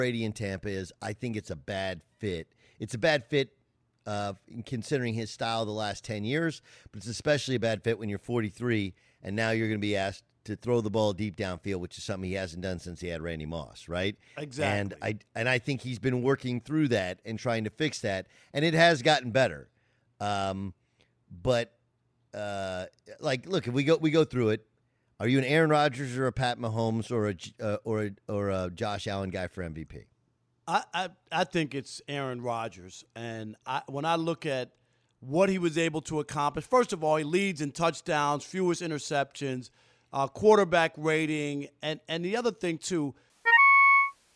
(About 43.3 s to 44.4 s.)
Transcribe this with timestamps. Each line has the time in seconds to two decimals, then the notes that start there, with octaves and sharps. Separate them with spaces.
43.46 A#4
43.52 A#5
43.58 C#6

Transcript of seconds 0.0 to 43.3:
Brady in Tampa is I think it's a bad fit. It's a bad fit uh, considering his style the last ten years, but it's especially a bad fit when you're 43 and now you're going to be asked to throw the ball deep downfield, which is something he hasn't done since he had Randy Moss, right? Exactly. And I and I think he's been working through that and trying to fix that, and it has gotten better. Um, but uh, like, look, if we go we go through it, are you an Aaron Rodgers or a Pat Mahomes or a uh, or a, or a Josh Allen guy for MVP? I, I, I think it's Aaron Rodgers. And I, when I look at what he was able to accomplish, first of all, he leads in touchdowns, fewest interceptions, uh, quarterback rating, and, and the other thing, too,